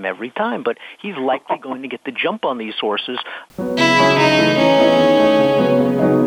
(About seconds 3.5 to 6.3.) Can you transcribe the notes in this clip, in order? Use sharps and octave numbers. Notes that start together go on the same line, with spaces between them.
F#3 B3
C#3 E4
F#3 C#4 G#4 C#5
C#3 D#4
E3 A3
E3 C#4
B3 E4 G#4 D#5
D#3
A3 D#4 G#4
C#3
F#3 B3
C#3
F#3 B3 D#4 G#4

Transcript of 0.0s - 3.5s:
every time, but he's like likely going to get the jump on these horses